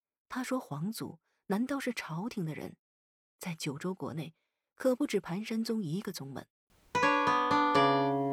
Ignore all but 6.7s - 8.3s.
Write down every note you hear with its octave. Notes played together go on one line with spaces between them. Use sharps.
B4
D4 C#5
B3
D4
C#3 D5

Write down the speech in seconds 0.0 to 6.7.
他说：“皇祖难道是朝廷的人？在九州国内，可不止盘山宗一个宗门，